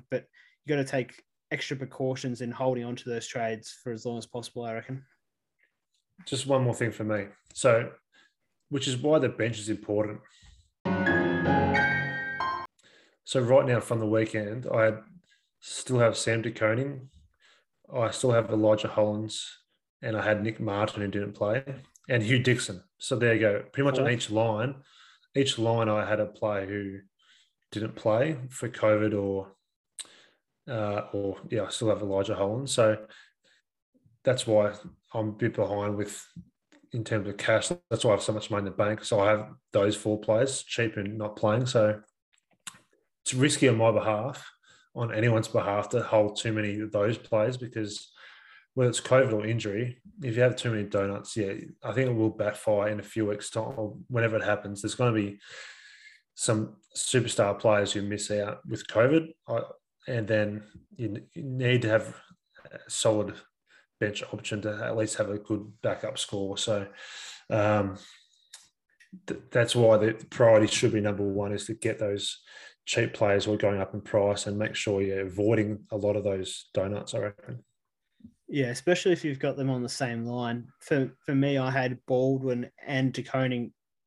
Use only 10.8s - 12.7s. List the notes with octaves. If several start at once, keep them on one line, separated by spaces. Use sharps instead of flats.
G2 F#3
F2 E3 G#6
F#1 C#4 G#4
G6 A#6 C#7
C6